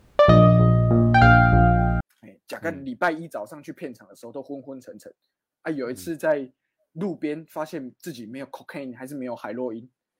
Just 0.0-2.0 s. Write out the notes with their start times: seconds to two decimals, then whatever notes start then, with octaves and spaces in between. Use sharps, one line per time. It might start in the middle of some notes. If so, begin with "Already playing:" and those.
0.19 D5
0.28 A#1 D#5
0.60 A#1
0.91 A#2
1.14 G5
1.21 A#1 F5
1.52 A#1